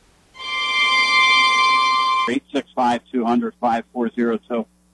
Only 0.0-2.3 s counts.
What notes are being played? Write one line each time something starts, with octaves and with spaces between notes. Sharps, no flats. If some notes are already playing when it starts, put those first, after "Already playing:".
C6 D6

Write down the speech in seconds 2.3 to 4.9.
Eight six five two hundred five four zero two.